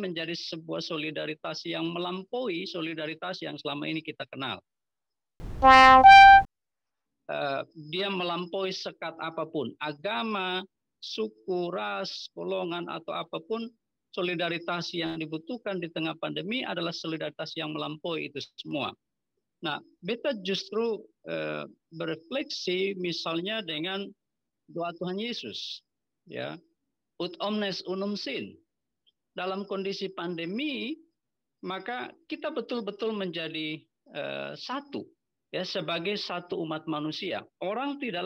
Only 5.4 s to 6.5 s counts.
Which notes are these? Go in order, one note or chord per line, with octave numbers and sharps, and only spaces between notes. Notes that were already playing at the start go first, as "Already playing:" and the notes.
C4
G5